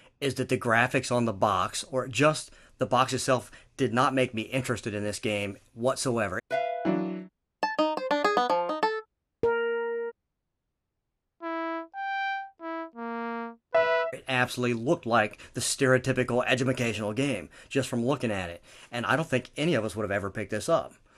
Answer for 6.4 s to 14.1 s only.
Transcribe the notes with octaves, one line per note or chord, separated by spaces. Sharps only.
B4 E5 F5
E3 F#3 D4
A5
D#4
C5
D4
G#4
B3
F3
D#4
A4
A#4
E4
G5
E4
A#3
B4 E5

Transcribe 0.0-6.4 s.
is that the graphics on the box or just the box itself did not make me interested in this game whatsoever.